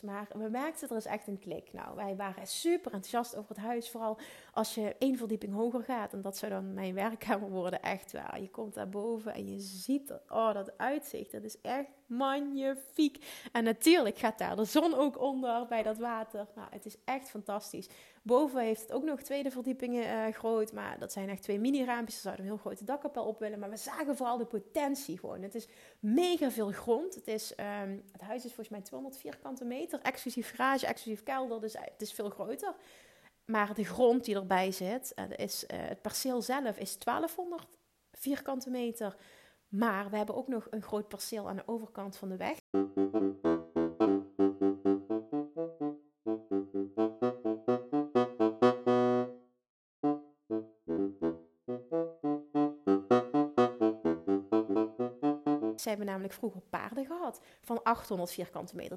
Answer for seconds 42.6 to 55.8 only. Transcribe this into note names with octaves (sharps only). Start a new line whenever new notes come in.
G2
G2
A2
G2
E2
E2
A2
G2
G2
G2
G2
A2
D3
E3
D3
A2
G2
G2
A2
B2
A2
B2
D3
B2
A2
B2
B2
D3
A2
E2
G2
E2
B2
E3
D3
D3
G2
B2
D3
B2
A2
E2
G2
A2
G2
A2
B2
D3
D3
A2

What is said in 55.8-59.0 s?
Ze hebben namelijk vroeger paarden gehad van 800 vierkante meter.